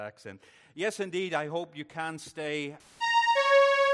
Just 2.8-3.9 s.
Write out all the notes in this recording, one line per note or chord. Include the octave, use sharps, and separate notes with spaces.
A#5
C#5